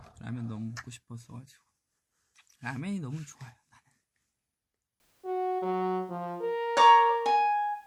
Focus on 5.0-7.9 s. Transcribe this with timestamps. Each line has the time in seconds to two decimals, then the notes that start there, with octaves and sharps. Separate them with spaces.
5.25 F#4
5.62 F#3
6.10 F3
6.42 A#4
6.77 C#5 A#5 D6
7.26 G#5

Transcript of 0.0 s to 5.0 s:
라면 너무 먹고 싶었어가지고. 라면이 너무 좋아요, 나는.